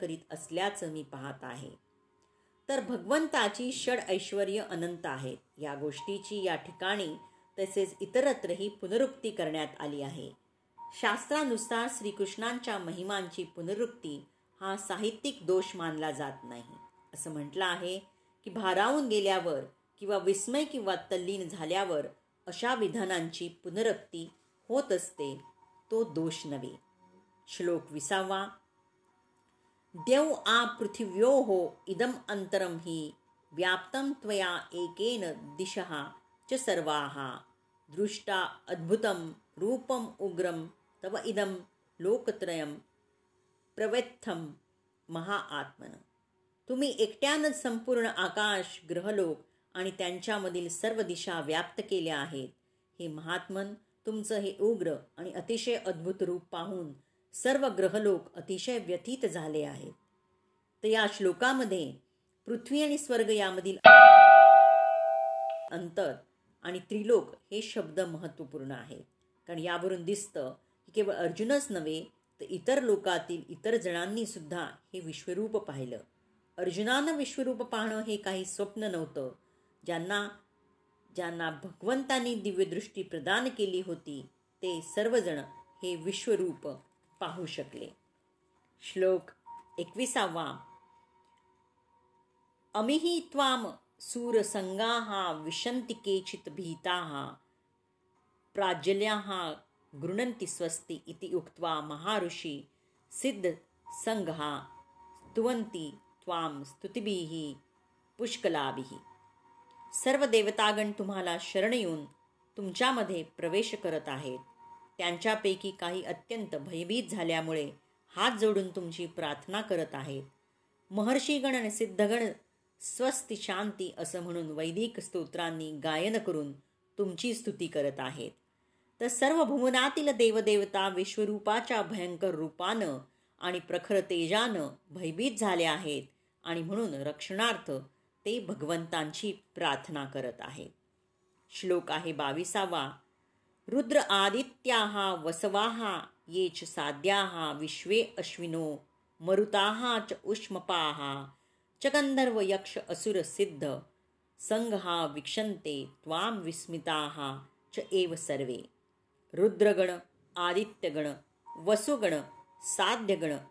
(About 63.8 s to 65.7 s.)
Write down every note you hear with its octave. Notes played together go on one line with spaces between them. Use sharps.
E5 F#5 G5 D#6 F#6